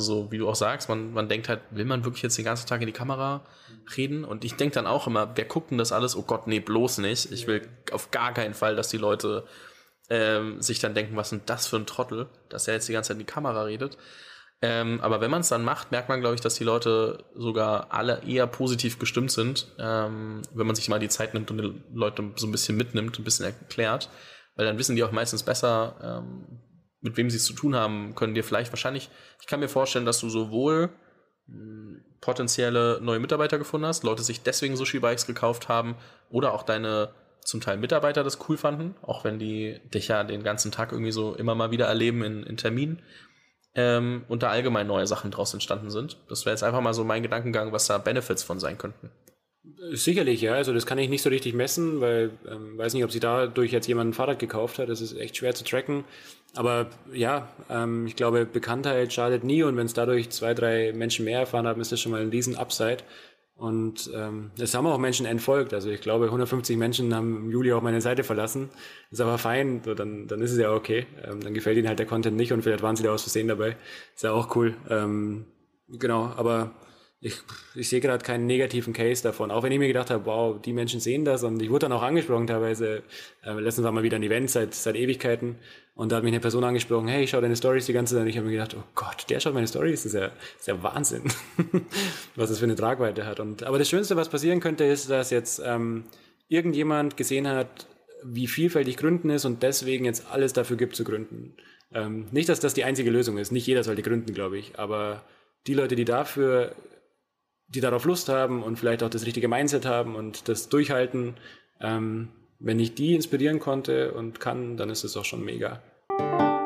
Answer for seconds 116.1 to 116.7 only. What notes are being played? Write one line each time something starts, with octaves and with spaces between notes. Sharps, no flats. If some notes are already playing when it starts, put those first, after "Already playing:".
Already playing: G4
D3
F4
D4 G4